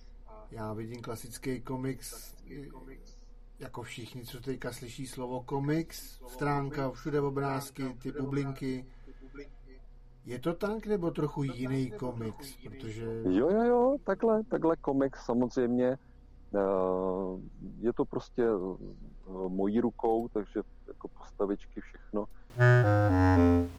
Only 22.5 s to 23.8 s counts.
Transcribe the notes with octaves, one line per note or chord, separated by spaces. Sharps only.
B2
G#2
F#2
F2